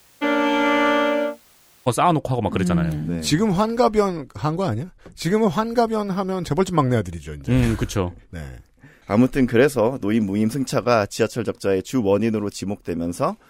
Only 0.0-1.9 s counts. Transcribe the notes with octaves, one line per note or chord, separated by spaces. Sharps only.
A#3 C#4 D4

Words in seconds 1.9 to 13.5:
거 쌓아놓고 하고 막 그랬잖아요. 네. 지금 환갑연 한거 아니야? 지금은 환갑연 하면 재벌집 막내 아들이죠, 이제. 음, 그쵸. 네. 아무튼 그래서 노인 무임승차가 지하철 적자의 주 원인으로 지목되면서